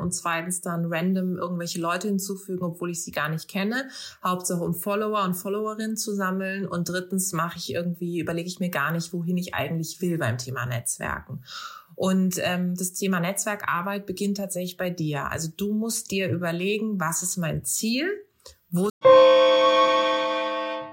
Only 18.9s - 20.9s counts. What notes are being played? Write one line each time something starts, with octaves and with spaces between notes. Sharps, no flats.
A3 D#4 C5 C#6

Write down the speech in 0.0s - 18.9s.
und zweitens dann random irgendwelche Leute hinzufügen, obwohl ich sie gar nicht kenne. Hauptsache um Follower und Followerinnen zu sammeln. Und drittens mache ich irgendwie, überlege ich mir gar nicht, wohin ich eigentlich will beim Thema Netzwerken. Und ähm, das Thema Netzwerkarbeit beginnt tatsächlich bei dir. Also du musst dir überlegen, was ist mein Ziel? Wo